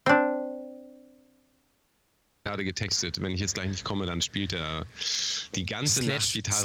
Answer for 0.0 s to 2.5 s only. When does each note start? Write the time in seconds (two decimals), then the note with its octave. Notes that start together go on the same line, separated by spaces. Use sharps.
0.06 C4 D4